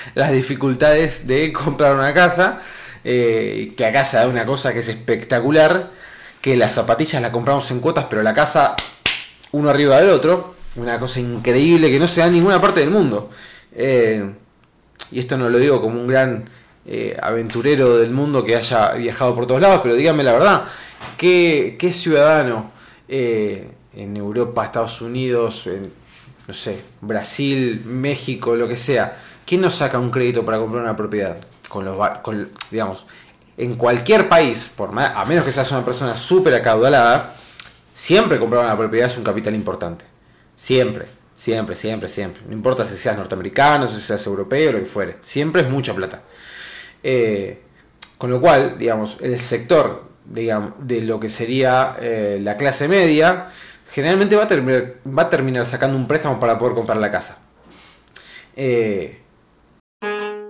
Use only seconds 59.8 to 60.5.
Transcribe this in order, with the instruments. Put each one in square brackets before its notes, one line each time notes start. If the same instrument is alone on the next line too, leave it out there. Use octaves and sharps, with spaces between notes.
[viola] G#3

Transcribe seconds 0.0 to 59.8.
las dificultades de comprar una casa, eh, que acá se da una cosa que es espectacular, que las zapatillas las compramos en cuotas, pero la casa uno arriba del otro, una cosa increíble que no se da en ninguna parte del mundo. Eh, y esto no lo digo como un gran eh, aventurero del mundo que haya viajado por todos lados, pero díganme la verdad, ¿qué, ciudadano eh, en Europa, Estados Unidos, en, no sé, Brasil, México, lo que sea, ¿quién no saca un crédito para comprar una propiedad? Con los, digamos, en cualquier país, por a menos que seas una persona súper acaudalada, siempre comprar una propiedad es un capital importante. Siempre, siempre, siempre, siempre. No importa si seas norteamericano, si seas europeo, lo que fuere. Siempre es mucha plata. Eh, con lo cual, digamos, el sector digamos, de lo que sería eh, la clase media, generalmente va a, terminar, va a terminar sacando un préstamo para poder comprar la casa. Eh,